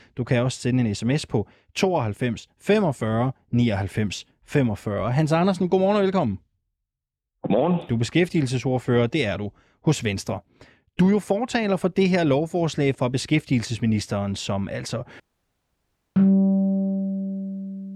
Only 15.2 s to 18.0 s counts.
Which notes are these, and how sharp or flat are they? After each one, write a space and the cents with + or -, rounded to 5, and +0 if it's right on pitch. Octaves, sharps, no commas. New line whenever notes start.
G3 -20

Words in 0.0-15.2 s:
Du kan også sende en sms på 92 45 99 45. Hans Andersen, godmorgen og velkommen. Godmorgen. Du er beskæftigelsesordfører, det er du hos Venstre. Du er jo fortaler for det her lovforslag fra beskæftigelsesministeren, som altså